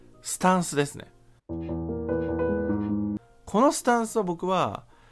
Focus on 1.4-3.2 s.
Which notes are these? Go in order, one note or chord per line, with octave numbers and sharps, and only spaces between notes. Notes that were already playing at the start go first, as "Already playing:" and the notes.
E2
E2
A#3
E2 B4
E2
B4
G#3
G#2
G#2